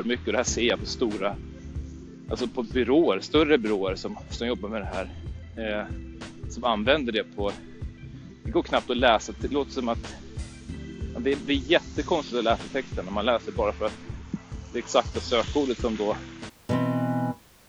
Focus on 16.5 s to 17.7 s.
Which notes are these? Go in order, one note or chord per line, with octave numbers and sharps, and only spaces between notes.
B2 E3 C4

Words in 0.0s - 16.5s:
mycket och det här ser jag på stora, alltså på byråer, större byråer som, som jobbar med det här. Eh, som använder det på, det går knappt att läsa, det låter som att det blir jättekonstigt att läsa texten när man läser bara för att det exakta sökordet som då